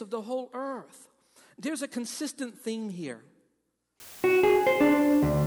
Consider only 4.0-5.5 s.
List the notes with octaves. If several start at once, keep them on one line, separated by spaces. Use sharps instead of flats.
F#4
G#4
C5
D4
D2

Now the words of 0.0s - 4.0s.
of the whole earth. There's a consistent theme here.